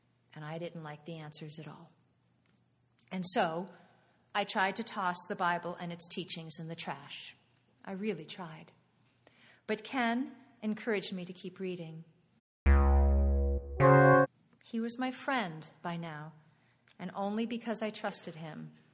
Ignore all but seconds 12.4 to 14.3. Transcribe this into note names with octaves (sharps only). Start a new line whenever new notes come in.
C#2
C#3 C#4 F#4 C5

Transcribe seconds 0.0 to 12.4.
and I didn't like the answers at all. And so I tried to toss the Bible and its teachings in the trash. I really tried. But Ken encouraged me to keep reading.